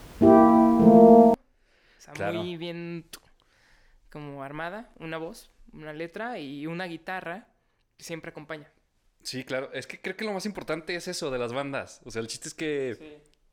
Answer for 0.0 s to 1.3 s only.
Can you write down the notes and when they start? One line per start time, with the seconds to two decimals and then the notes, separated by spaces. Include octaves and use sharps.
0.21 A#3 E4 G4
0.79 F3 A3 A#3